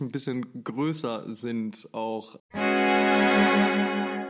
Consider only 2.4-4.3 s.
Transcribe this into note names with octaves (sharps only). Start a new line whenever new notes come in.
G#3 B3 C#4 F#4 G#4